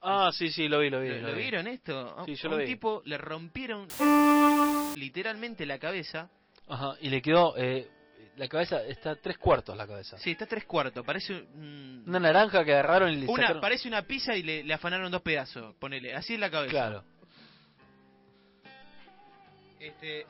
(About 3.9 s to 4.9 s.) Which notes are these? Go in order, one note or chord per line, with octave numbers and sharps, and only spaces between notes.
D4